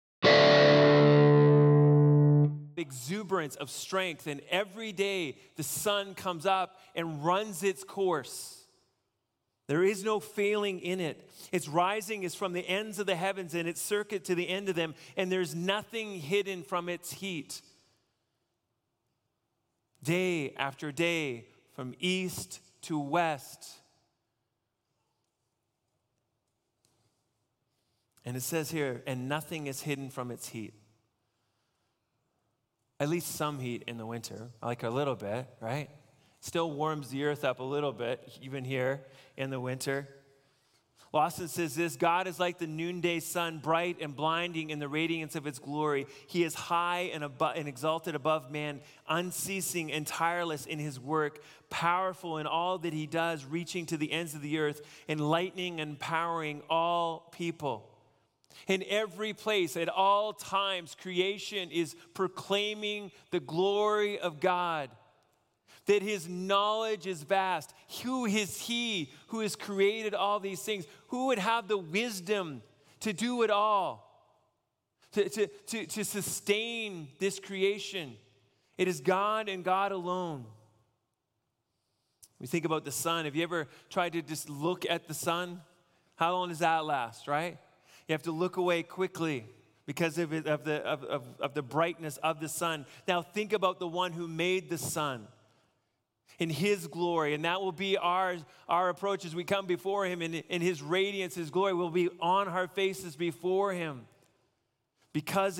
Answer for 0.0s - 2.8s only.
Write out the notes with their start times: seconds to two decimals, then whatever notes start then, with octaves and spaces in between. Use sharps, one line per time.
0.24 D3 F#4 A4 D5 E5 F5